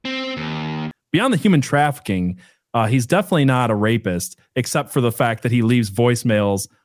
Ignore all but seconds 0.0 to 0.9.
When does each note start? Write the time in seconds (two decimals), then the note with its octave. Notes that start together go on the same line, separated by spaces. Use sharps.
0.05 C4
0.37 D#2